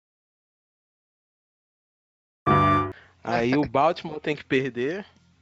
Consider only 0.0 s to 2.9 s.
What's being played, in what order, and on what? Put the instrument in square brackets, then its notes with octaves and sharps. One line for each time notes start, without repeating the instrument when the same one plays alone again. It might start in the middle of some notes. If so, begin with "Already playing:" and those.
[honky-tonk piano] D2 G2 [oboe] D6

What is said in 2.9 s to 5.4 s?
Aí o Baltimore tem que perder,